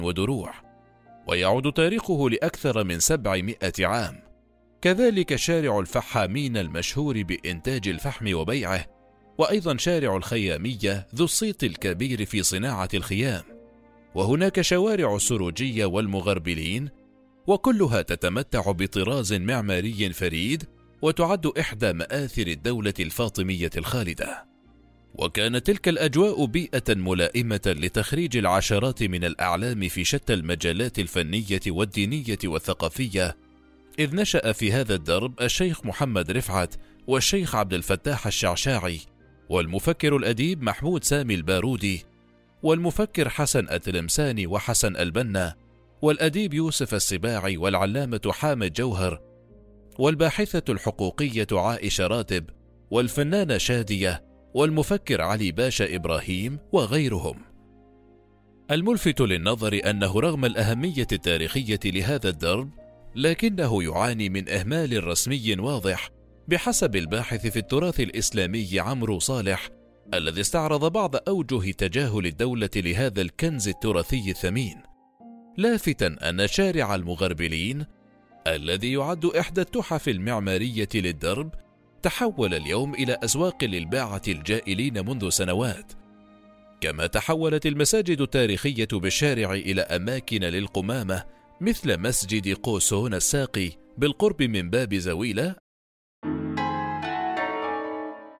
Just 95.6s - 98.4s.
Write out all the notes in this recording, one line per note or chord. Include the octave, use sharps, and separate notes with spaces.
F2 D#3 A3
G#4 C5 B5
A3 E4 F#4
A3 C#4 D#4 A#5 A6
D5 G#5
B5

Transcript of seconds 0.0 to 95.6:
ودروع ويعود تاريخه لأكثر من سبعمائة عام. كذلك شارع الفحامين المشهور بإنتاج الفحم وبيعه وأيضا شارع الخيامية ذو الصيت الكبير في صناعة الخيام. وهناك شوارع السروجيه والمغربلين وكلها تتمتع بطراز معماري فريد وتعد إحدى مآثر الدولة الفاطمية الخالدة. وكانت تلك الأجواء بيئة ملائمة لتخريج العشرات من الأعلام في شتى المجالات الفنية والدينية والثقافية إذ نشأ في هذا الدرب الشيخ محمد رفعت والشيخ عبد الفتاح الشعشاعي والمفكر الأديب محمود سامي البارودي والمفكر حسن التلمساني وحسن البنا والأديب يوسف السباعي والعلامة حامد جوهر والباحثة الحقوقية عائشة راتب والفنانة شادية والمفكر علي باشا إبراهيم وغيرهم. الملفت للنظر أنه رغم الأهمية التاريخية لهذا الدرب لكنه يعاني من إهمال رسمي واضح بحسب الباحث في التراث الإسلامي عمرو صالح الذي استعرض بعض أوجه تجاهل الدولة لهذا الكنز التراثي الثمين. لافتا أن شارع المغربلين الذي يعد إحدى التحف المعمارية للدرب تحول اليوم إلى أسواق للباعة الجائلين منذ سنوات. كما تحولت المساجد التاريخية بالشارع إلى أماكن للقمامة مثل مسجد قوسون الساقي بالقرب من باب زويلة